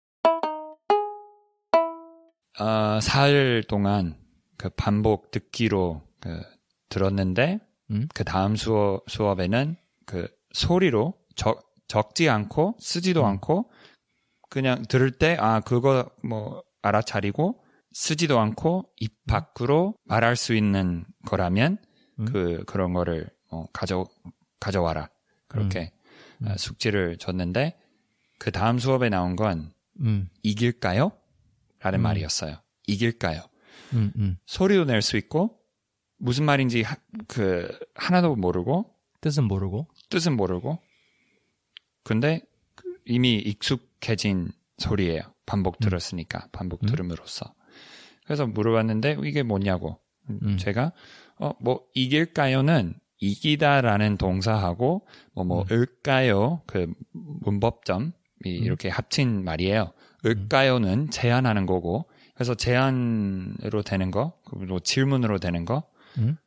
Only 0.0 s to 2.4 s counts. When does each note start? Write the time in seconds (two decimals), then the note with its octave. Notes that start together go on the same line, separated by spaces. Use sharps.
0.25 E4
0.43 D#4
0.90 G#4
1.74 E4